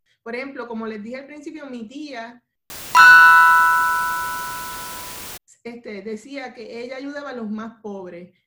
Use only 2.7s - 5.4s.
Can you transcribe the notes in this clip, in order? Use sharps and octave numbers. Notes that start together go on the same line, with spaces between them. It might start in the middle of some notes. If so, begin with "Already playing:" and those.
B5 E6 F#6